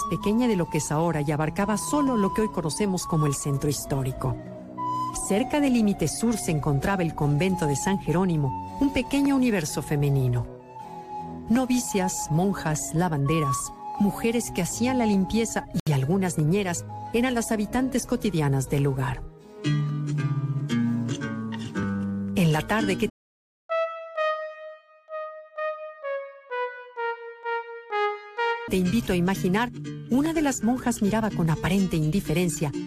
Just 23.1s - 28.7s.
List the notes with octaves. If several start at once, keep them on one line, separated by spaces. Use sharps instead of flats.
E5
D#5
D#5
D#5
C#5
B4
A#4
A#4
G#4
A#4